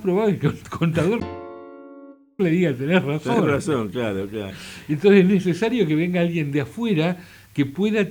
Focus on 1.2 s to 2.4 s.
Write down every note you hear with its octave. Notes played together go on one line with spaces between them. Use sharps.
C#4 D4 F4 A4 C#5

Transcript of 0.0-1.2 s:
probable es que el contador